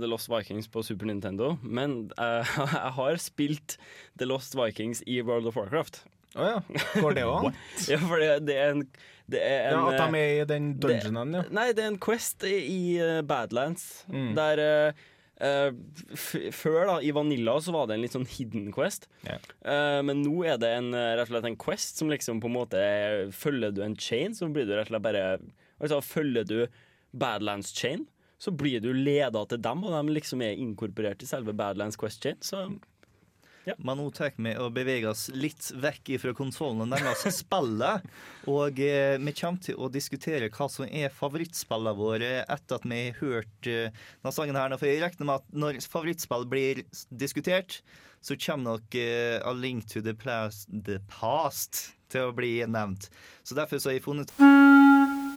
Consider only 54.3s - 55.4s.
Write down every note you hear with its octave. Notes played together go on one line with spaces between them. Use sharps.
C#4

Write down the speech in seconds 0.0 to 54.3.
The Lost Vikings på Super Nintendo, men uh, jeg har spilt The Lost Vikings i World of Warcraft. Å ja. Går det an? ja, for det, det er en, det er en Ja, at de er i den dungeonen, ja. Nei, det er en quest i, i Badlands. Mm. Der f Før, da, i Vanilla, så var det en litt sånn hidden quest. Yeah. Eh, men nå er det en, eh, rett og slett en quest som liksom på en måte er- Følger du en chain, så blir du rett og slett bare Altså følger du Badlands chain, så blir du leda til dem, og de liksom er inkorporert i selve Badlands quest chain. Så Men nå tar vi og beveger oss litt vekk fra konsollen og nærmer oss spillet. Og eh, vi kommer til å diskutere hva som er favorittspillene våre etter at vi har hørt eh, denne sangen her. For jeg regner med at når favorittspill blir diskutert, så kommer nok eh, A Link to the, plas- the Past til å bli nevnt. Så derfor så har jeg funnet